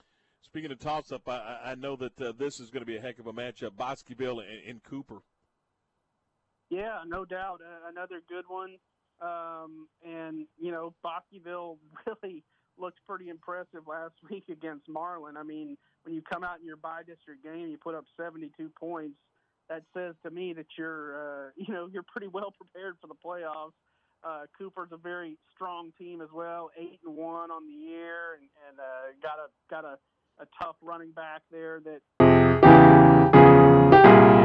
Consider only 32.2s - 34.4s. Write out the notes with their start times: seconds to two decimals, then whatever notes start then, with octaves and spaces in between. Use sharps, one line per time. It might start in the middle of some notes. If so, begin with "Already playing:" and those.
Already playing: F2 C3 F3 G#4
32.63 E2 C#3 E3 G4
33.33 E2 C#3 F3 G#4
33.92 G4
34.04 C2 A#2 G3 G#4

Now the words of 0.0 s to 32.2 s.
Speaking of toss up, I, I know that uh, this is going to be a heck of a matchup. Bosqueville and, and Cooper. Yeah, no doubt. Uh, another good one. Um, and, you know, Bosqueville really looked pretty impressive last week against Marlin. I mean, when you come out in your bi-district game, you put up 72 points. That says to me that you're, uh, you know, you're pretty well prepared for the playoffs. Uh, Cooper's a very strong team as well, eight and one on the year, and, and uh, got a got a, a tough running back there that